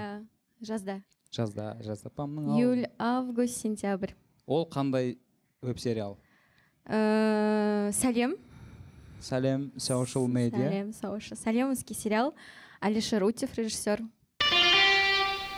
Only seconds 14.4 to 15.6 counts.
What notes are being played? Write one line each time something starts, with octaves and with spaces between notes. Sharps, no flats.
D5
F4
F4
G4